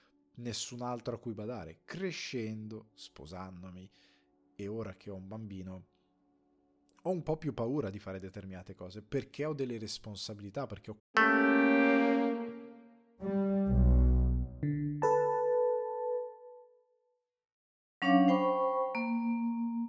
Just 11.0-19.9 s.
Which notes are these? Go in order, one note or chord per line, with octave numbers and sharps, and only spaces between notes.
A3 A#3 C#4 G4
G3
B1
D3
A4 B4 A5
F#3 C#4 D4 C#5 F5 D6
C5 G5 B5 C#6
A#3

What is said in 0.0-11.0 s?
nessun altro a cui badare. Crescendo, sposandomi e ora che ho un bambino ho un po' più paura di fare determinate cose perché ho delle responsabilità, perché ho